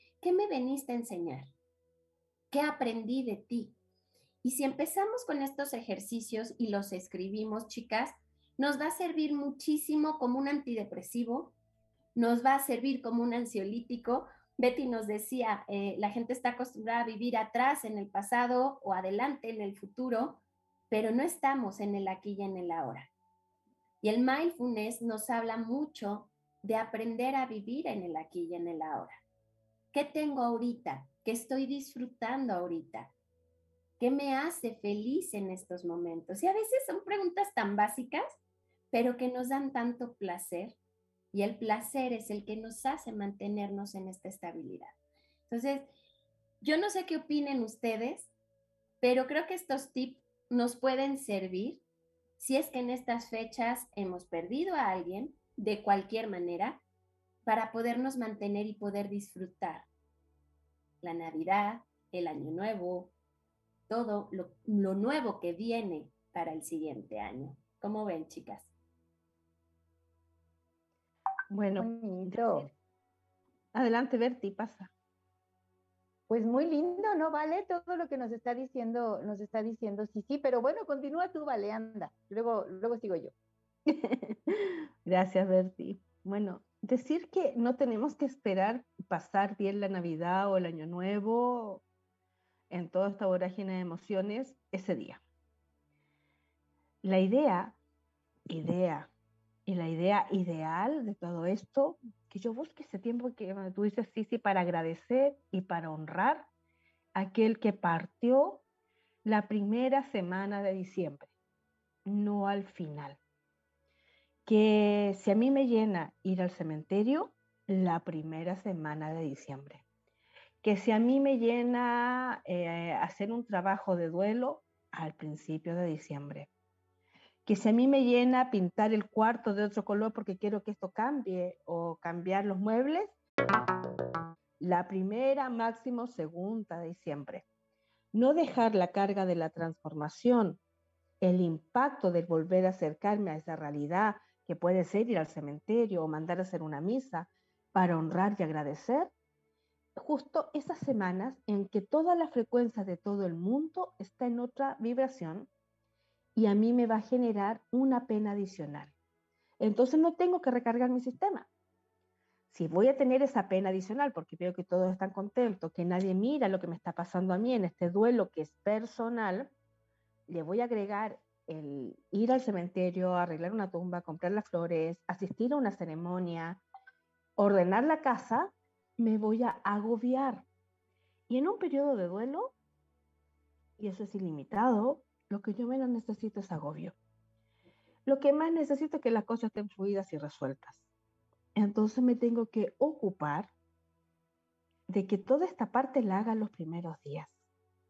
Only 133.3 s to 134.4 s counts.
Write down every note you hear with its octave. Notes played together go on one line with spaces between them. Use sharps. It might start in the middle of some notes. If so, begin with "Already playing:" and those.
B1 C#4
G3
B2 A3
B2 F#3
B1
B1
E3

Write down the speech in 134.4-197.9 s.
la primera, máximo segunda de diciembre. No dejar la carga de la transformación, el impacto de volver a acercarme a esa realidad que puede ser ir al cementerio o mandar a hacer una misa para honrar y agradecer, justo esas semanas en que toda la frecuencia de todo el mundo está en otra vibración y a mí me va a generar una pena adicional. Entonces no tengo que recargar mi sistema. Si voy a tener esa pena adicional porque veo que todos están contentos, que nadie mira lo que me está pasando a mí en este duelo que es personal, le voy a agregar el ir al cementerio, arreglar una tumba, comprar las flores, asistir a una ceremonia, ordenar la casa, me voy a agobiar. Y en un periodo de duelo, y eso es ilimitado, lo que yo menos necesito es agobio. Lo que más necesito es que las cosas estén fluidas y resueltas. Entonces me tengo que ocupar de que toda esta parte la haga los primeros días,